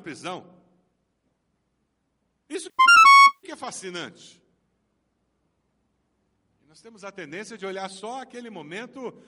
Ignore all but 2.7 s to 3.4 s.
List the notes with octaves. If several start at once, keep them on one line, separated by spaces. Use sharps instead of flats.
C6
F6
E6
C#6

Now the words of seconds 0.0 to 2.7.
prisão. Isso